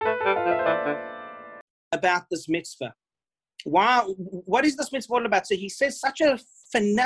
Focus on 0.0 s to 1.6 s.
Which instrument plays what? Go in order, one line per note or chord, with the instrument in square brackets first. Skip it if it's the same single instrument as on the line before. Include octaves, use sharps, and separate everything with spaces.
[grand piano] A4
[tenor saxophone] A3 [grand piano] B4
[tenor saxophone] G3 [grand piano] A4
[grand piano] F4
[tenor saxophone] F3
[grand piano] E5
C5
[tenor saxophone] E3 [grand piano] D5
[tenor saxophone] D3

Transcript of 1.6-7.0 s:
about this mitzvah. Why? What is this mitzvah all about? So he says such a